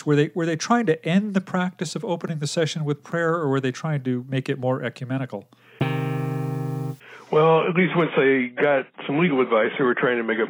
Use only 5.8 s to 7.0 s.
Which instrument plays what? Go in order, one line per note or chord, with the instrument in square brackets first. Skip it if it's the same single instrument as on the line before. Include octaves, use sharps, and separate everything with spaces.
[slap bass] C3 D#3